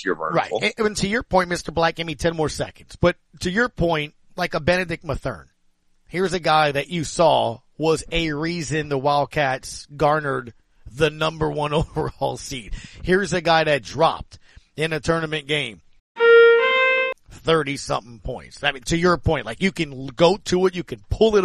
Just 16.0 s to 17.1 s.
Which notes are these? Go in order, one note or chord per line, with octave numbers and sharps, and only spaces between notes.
A#4
C5